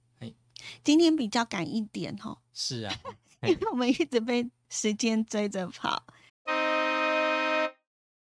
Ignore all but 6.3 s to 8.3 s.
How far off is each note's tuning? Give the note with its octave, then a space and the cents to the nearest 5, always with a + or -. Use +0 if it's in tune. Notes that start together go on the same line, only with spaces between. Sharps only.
C4 +0 D#4 +0 D#5 +5